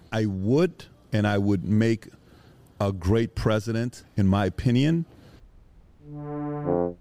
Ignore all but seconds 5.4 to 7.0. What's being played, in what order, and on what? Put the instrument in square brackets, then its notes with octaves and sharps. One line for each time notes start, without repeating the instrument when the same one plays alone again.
[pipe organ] D3
[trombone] F2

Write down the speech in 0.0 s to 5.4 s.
I would, and I would make a great president, in my opinion.